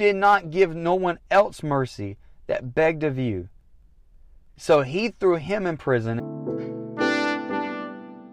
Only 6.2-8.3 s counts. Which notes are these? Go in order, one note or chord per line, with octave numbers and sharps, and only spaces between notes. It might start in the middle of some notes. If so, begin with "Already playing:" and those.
Already playing: D3 A3 C4 E4
B2 A3 E4 B4
A3 C4 D4 E4 G4 B4
G3 B3 D4 E4 G4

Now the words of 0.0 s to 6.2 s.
did not give no one else mercy that begged of you. So he threw him in prison